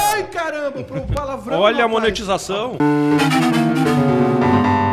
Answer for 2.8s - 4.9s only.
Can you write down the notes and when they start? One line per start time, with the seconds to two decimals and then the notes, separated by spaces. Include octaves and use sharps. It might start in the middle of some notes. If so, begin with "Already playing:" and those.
Already playing: D3 D4
3.11 D3
3.19 D#3 C#4
3.30 E3 C4
3.41 B3
3.52 D#3 A#3
3.69 D#3
3.75 C4
3.85 D3 B3
3.97 C#3
4.08 B2
4.19 A#2
4.41 G2
4.53 G#2
4.64 G2